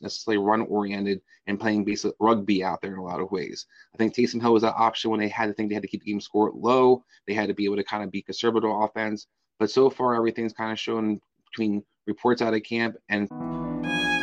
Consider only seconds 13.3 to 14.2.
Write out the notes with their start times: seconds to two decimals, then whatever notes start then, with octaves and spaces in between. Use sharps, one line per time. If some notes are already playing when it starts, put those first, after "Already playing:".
Already playing: D#3 B3
13.40 E3
13.64 D4
13.86 F3 G#5